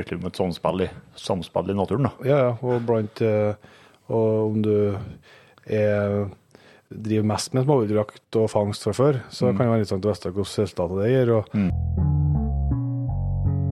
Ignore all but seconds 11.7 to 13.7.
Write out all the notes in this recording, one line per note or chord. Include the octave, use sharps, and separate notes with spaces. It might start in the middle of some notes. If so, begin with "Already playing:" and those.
Already playing: E1
E2 D3 F#3
C#2 A3
B2 C#4
F#1
F#2 C#3